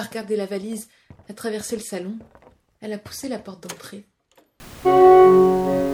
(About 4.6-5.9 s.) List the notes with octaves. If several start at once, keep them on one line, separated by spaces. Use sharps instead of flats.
C#3 F#4
F#3
C#3